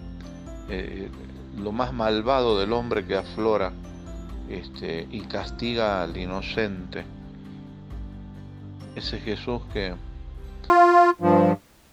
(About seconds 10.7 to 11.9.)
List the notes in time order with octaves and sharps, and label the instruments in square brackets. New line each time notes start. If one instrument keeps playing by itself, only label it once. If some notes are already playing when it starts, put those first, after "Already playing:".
Already playing: [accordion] F4
G2 F3